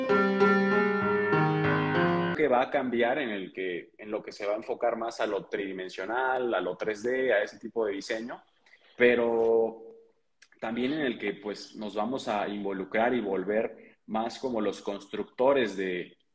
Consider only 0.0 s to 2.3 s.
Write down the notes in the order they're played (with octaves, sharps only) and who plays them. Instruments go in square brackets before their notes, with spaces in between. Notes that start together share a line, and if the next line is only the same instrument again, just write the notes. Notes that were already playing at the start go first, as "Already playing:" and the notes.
Already playing: [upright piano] C4
G3
G3
G#3
G#2
D#3
G#1
F3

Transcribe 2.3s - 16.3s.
que va a cambiar en, el que, en lo que se va a enfocar más a lo tridimensional, a lo 3D, a ese tipo de diseño, pero también en el que pues nos vamos a involucrar y volver más como los constructores de,